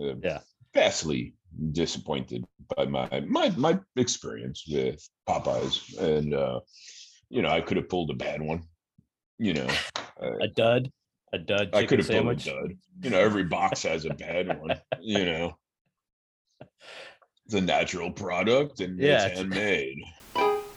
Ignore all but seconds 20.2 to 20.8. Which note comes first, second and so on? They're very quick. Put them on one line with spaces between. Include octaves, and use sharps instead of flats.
B5 G5 G#4